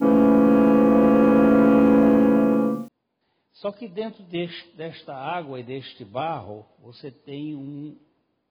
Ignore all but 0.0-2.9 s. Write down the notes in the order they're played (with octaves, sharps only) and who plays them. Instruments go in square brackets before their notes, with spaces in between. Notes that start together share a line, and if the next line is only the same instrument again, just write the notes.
[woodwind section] C#3 E3 F3 A3 A#3 C#4